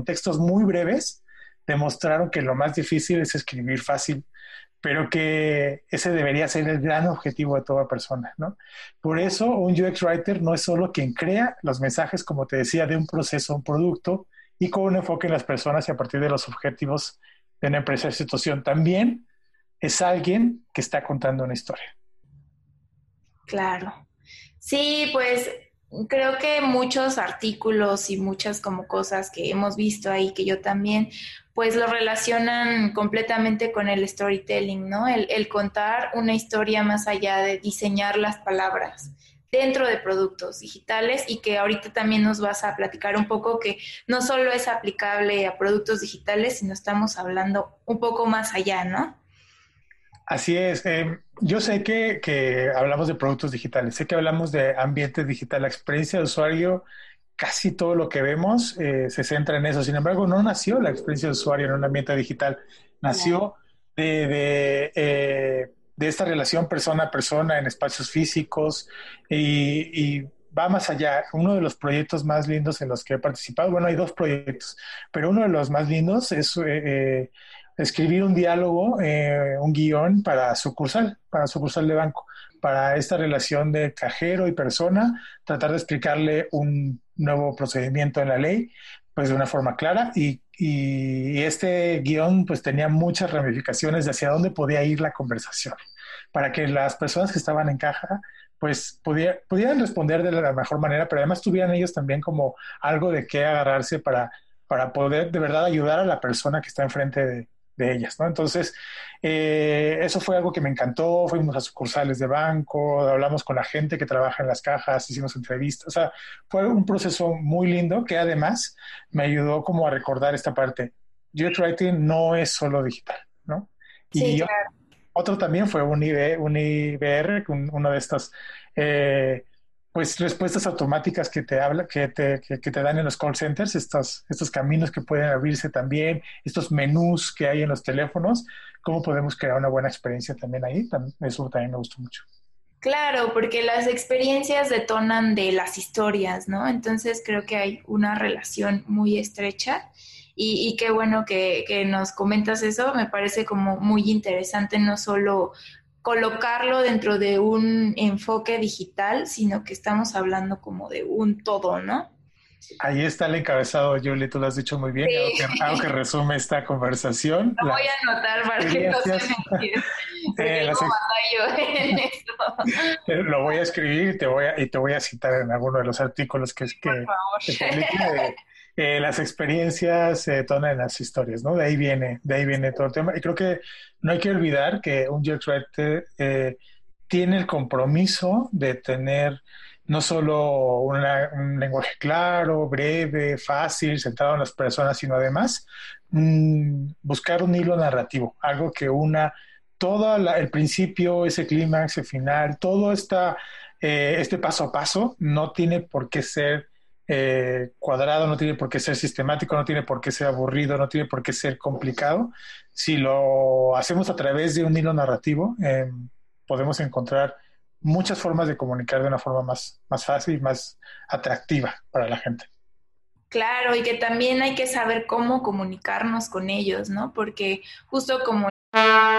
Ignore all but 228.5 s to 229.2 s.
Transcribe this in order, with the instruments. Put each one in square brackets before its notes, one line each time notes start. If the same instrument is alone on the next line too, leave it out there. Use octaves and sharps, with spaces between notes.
[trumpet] A3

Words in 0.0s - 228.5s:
textos muy breves demostraron que lo más difícil es escribir fácil pero que ese debería ser el gran objetivo de toda persona, ¿no? Por eso un UX Writer no es solo quien crea los mensajes, como te decía, de un proceso, un producto, y con un enfoque en las personas y a partir de los objetivos de una empresa o institución. También es alguien que está contando una historia. Claro. Sí, pues creo que muchos artículos y muchas como cosas que hemos visto ahí, que yo también, pues lo relacionan completamente con el storytelling, ¿no? El, el contar una historia más allá de diseñar las palabras dentro de productos digitales y que ahorita también nos vas a platicar un poco que no solo es aplicable a productos digitales, sino estamos hablando un poco más allá, ¿no? Así es. Eh, yo sé que, que, hablamos de productos digitales, sé que hablamos de ambiente digital, la experiencia de usuario, casi todo lo que vemos eh, se centra en eso. Sin embargo, no nació la experiencia de usuario en un ambiente digital, nació de, de, eh, de, esta relación persona a persona en espacios físicos y, y va más allá. Uno de los proyectos más lindos en los que he participado, bueno, hay dos proyectos, pero uno de los más lindos es eh, escribir un diálogo, eh, un guion para sucursal, para sucursal de banco, para esta relación de cajero y persona, tratar de explicarle un nuevo procedimiento en la ley, pues de una forma clara y, y, este guion pues tenía muchas ramificaciones de hacia dónde podía ir la conversación, para que las personas que estaban en caja pues pudieran responder de la mejor manera, pero además tuvieran ellos también como algo de qué agarrarse para, para poder de verdad ayudar a la persona que está enfrente de, de ellas, ¿no? Entonces, eh, eso fue algo que me encantó, fuimos a sucursales de banco, hablamos con la gente que trabaja en las cajas, hicimos entrevistas, o sea, fue un proceso muy lindo que además me ayudó como a recordar esta parte. UX Writing no es solo digital, ¿no? Y otro también fue un, IB, un IBR, uno de estos... Eh, pues respuestas automáticas que te habla, que te, que, te dan en los call centers, estos, estos caminos que pueden abrirse también, estos menús que hay en los teléfonos, cómo podemos crear una buena experiencia también ahí, eso también me gustó mucho. Claro, porque las experiencias detonan de las historias, ¿no? Entonces creo que hay una relación muy estrecha y, y qué bueno que, que, nos comentas eso, me parece como muy interesante no solo colocarlo dentro de un enfoque digital, sino que estamos hablando como de un todo, ¿no? Ahí está el encabezado, Julie, tú lo has dicho muy bien, algo, que, resume esta conversación. Lo voy a anotar para que no se me eh, en eso. Lo voy a escribir y te voy a, y te voy a citar en alguno de los artículos que, que, que eh, las experiencias se eh, en las historias, ¿no? De ahí viene, de ahí viene todo el tema. Y creo que no hay que olvidar que un UX Writer eh, tiene el compromiso de tener no solo un lenguaje claro, breve, fácil, centrado en las personas, sino además mm, buscar un hilo narrativo, algo que una todo el principio, ese clímax, el final, todo esta, este paso a paso no tiene por qué ser eh, cuadrado, no tiene por qué ser sistemático, no tiene por qué ser aburrido, no tiene por qué ser complicado. Si lo hacemos a través de un hilo narrativo, eh, podemos encontrar muchas formas de comunicar de una forma más, más fácil y más atractiva para la gente. Claro, y que también hay que saber cómo comunicarnos con ellos, ¿no? Porque justo como